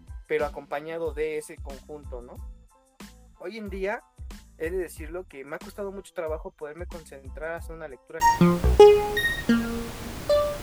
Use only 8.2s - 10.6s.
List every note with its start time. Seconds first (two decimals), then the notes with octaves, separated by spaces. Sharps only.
8.21 A#5
8.41 F3
8.64 B1
8.80 G#4
9.17 A#6
9.49 A#3
10.29 D5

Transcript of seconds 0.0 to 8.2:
pero acompañado de ese conjunto, ¿no? Hoy en día, he de decirlo que me ha costado mucho trabajo poderme concentrar a hacer una lectura